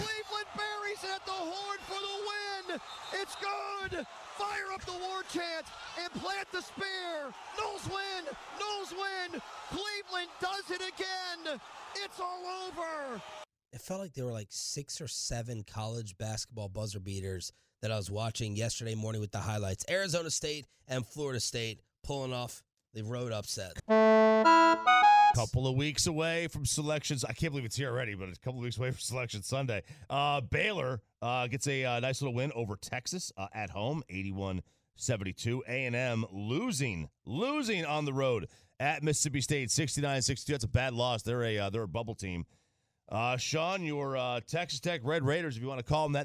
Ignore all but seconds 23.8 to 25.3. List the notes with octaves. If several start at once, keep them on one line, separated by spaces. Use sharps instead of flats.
A3
E4 E5 F6
F#5 D#6
G#5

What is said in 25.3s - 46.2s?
couple of weeks away from selections. I can't believe it's here already, but it's a couple of weeks away from selection Sunday. Uh, Baylor uh, gets a uh, nice little win over Texas uh, at home, 81-72. A&M losing, losing on the road at Mississippi State, 69-62. That's a bad loss. They're a uh, they're a bubble team. Uh, Shan, your uh, Texas Tech Red Raiders, if you want to call them that,